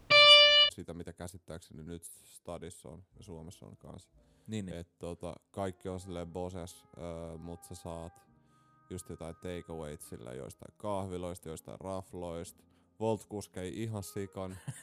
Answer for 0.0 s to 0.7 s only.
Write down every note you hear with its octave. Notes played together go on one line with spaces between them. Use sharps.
D5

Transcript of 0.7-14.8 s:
sitä, mitä käsittääkseni nyt stadissa on ja Suomessa on kanssa. Niin, niin. Et tota, kaikki on silleen bosses, öö, mutta sä saat just jotain takeawayt silleen joistain kahviloista, joistain rafloista. Volt kuskei ihan sikan.